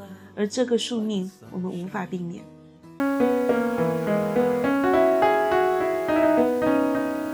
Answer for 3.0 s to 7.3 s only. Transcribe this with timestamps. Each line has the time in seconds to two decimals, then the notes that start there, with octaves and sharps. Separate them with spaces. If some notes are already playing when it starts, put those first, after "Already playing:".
Already playing: C#4
3.20 B3
3.49 A#3
3.78 E3
4.07 G#3
4.36 B3
4.64 C#4
4.84 F#4
4.93 E4
5.22 G#4
5.52 F#4
5.80 E4
6.08 D#4
6.16 E4
6.23 D#4
6.37 B3
6.62 D#4
6.66 C#4
6.95 D#4